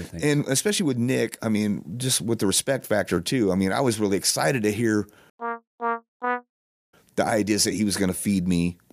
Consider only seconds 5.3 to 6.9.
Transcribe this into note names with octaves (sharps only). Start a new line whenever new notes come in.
A#3
A#3
B3